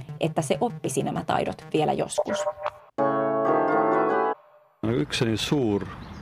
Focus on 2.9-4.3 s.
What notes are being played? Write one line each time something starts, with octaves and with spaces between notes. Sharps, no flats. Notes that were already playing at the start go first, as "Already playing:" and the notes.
A2 C#3 C#5 C#6
D#3 F3 G4
A2 D#3 F4
F#4 B4 E5
G4 B4 F#5 G#5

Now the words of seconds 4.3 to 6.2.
üks selline suur